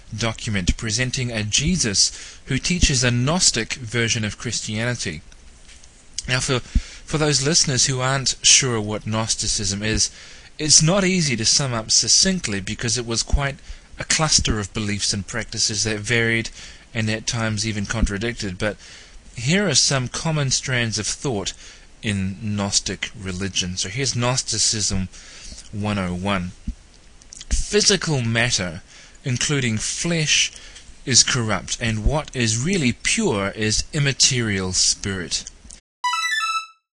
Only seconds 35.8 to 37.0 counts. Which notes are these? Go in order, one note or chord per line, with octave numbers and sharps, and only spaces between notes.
B5
E6
B6
A6
E6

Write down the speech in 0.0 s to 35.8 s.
document presenting a Jesus who teaches a Gnostic version of Christianity. Now, for, for those listeners who aren't sure what Gnosticism is, it's not easy to sum up succinctly because it was quite a cluster of beliefs and practices that varied and at times even contradicted, but here are some common strands of thought in Gnostic religion. So here's Gnosticism 101. Physical matter, including flesh, is corrupt, and what is really pure is immaterial spirit.